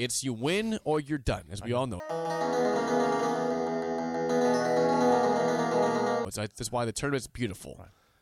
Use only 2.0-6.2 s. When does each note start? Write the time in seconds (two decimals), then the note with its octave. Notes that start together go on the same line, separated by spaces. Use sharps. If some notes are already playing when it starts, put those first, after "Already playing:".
Already playing: D#4
2.10 E3
2.25 E3 D#4
2.41 E2 C#4
2.53 E2 B3
2.65 G#3
2.73 C#3 A#3
2.88 E2 B3
3.00 A#3
3.04 C#3
3.12 A#3
3.20 E3 B3
3.36 E2
3.51 E2
3.67 E2
3.82 E2
3.99 E2
4.15 E2
4.29 E2 B3
4.41 B2 B3
4.54 F#4
4.61 E2 E4
4.76 E2 C#4
4.89 B2 C#4
5.01 B3
5.08 B2 A#3
5.23 E2 G#3
5.36 E2 A#3
5.48 B3
5.55 E2 A#3
5.71 B2 G#3
5.83 B2 A#3
5.95 G#3
6.07 A#3